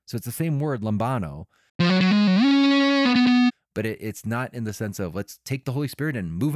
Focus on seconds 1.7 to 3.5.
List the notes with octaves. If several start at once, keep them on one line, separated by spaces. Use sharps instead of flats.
F3
F#3
F#3
G#3
F#3
C#4
B3
B3
B3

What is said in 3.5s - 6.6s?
but it, it's not in the sense of let's take the Holy Spirit and move